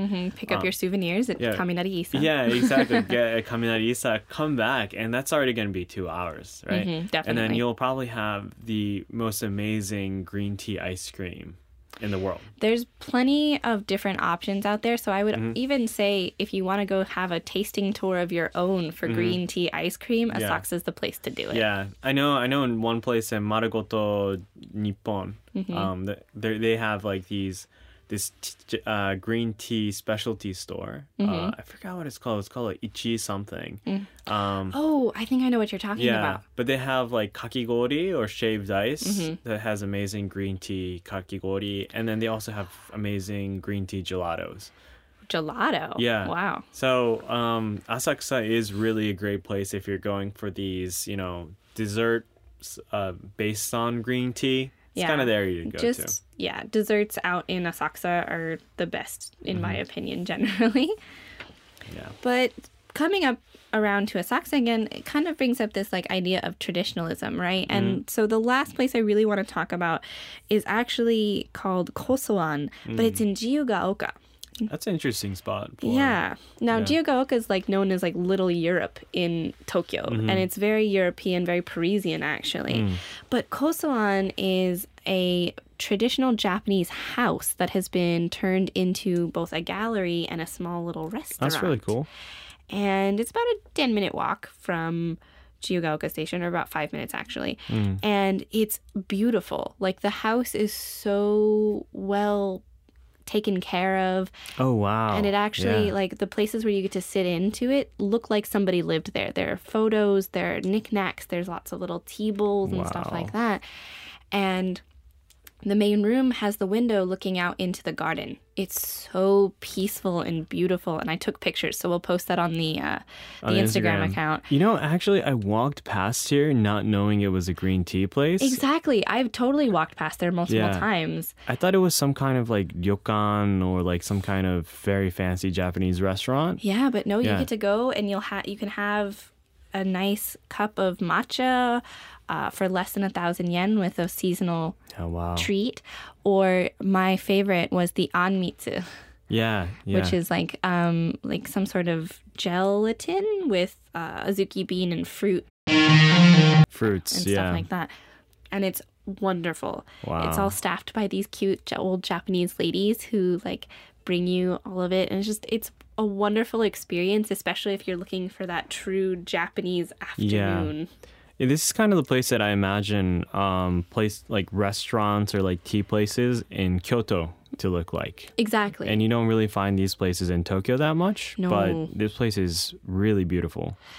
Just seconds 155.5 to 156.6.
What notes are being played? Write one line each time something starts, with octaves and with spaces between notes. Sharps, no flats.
D#3
D#3
F3
D#3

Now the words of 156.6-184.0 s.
fruits. and yeah. stuff like that. And it's wonderful. Wow. It's all staffed by these cute old Japanese ladies who like bring you all of it and it's just it's a wonderful experience especially if you're looking for that true Japanese afternoon. Yeah, this is kind of the place that I imagine um place like restaurants or like tea places in Kyoto to look like. Exactly. And you don't really find these places in Tokyo that much, No. but this place is really beautiful.